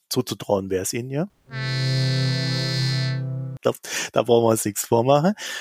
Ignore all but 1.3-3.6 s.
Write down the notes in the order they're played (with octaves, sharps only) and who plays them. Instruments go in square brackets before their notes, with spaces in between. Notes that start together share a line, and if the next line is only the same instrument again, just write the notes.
[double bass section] C3 E3 [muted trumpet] A3